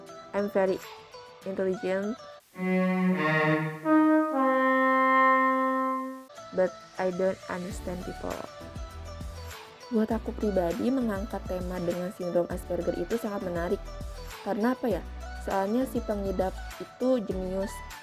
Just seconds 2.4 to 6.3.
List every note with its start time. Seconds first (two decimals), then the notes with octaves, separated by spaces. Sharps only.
2.57 F#3
3.16 D#3
3.85 D#4
4.34 C4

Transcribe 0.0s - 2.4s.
I'm very intelligent,